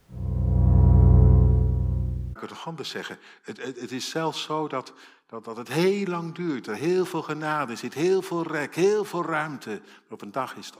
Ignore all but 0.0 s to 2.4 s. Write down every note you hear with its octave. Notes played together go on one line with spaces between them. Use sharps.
B1 F2